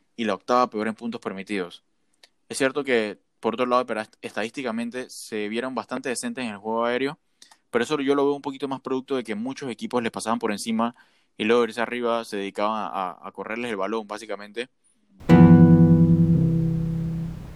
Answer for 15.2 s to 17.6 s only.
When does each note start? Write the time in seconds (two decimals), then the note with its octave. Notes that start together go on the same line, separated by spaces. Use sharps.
15.29 D2 G2 E3 F3 B3
16.35 C2